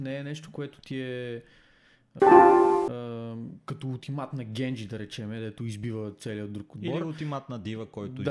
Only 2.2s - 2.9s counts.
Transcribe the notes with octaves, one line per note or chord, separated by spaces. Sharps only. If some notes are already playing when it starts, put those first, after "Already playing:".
F4 G4 A5